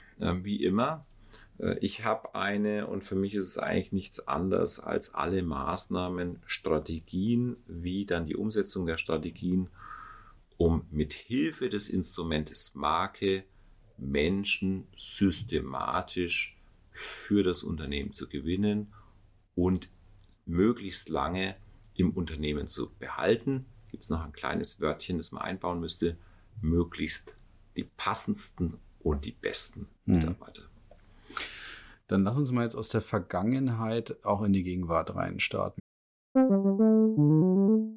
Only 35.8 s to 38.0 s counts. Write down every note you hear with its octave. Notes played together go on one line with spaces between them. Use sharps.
C4
G3
G3
A3
D3
D#3
F#3
G3
A3